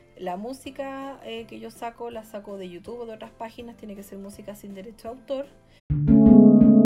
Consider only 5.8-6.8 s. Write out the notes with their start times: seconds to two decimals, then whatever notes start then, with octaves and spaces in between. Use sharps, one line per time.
5.90 D3
6.08 A3 C#4
6.26 G#3 B3
6.61 A3 C#4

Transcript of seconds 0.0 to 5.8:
la música eh, que yo saco la saco de YouTube o de otras páginas, tiene que ser música sin derecho a autor.